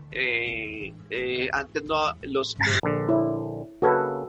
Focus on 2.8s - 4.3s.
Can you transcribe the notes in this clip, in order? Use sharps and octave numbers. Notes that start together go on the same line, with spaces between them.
A#1 D3
E4 C#5
C#3 A#3 C#4 F#4 A4 B4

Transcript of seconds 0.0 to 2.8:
Eh, eh, antes no, los,